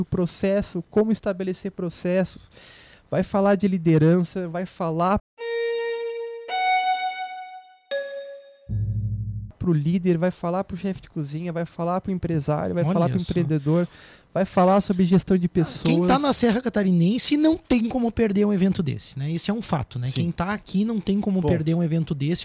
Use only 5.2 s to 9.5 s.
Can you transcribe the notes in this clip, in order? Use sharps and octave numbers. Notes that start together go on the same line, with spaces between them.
A#4
F#5
C#5
A#1 G#2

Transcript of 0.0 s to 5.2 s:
processo, como estabelecer processos, vai falar de liderança, vai falar